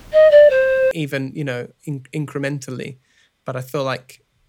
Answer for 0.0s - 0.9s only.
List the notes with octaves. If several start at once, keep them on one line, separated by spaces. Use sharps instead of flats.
D#5
D5
C5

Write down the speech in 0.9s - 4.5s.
even you know in- incrementally, but I feel like